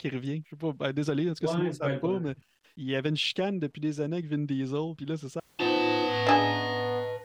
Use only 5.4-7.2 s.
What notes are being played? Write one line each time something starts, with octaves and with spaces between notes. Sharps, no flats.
B3 D#4 F4 B4 C5 A5
D4 G#4 D#5 A#5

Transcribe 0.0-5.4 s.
il revient. Je sais pas, ben, désolé, en tout cas, Ouais, sinon, ça ben, pas, mais il y avait une chicane depuis des années avec Vin Diesel, puis là, c'est ça,